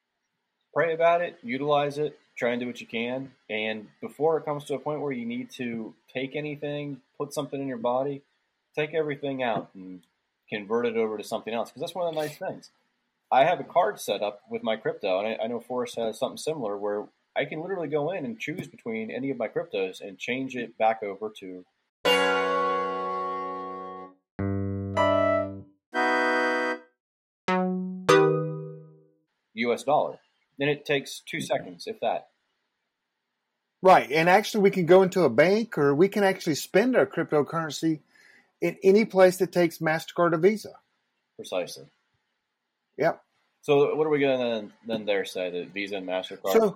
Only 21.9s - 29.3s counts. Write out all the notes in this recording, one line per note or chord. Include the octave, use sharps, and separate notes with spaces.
F#2 C#4 B4
G2
D4 D#5 E5 B5
B3 D#4 F#4 B4 E5 G6
F#3
D#3 G4 B4 D#6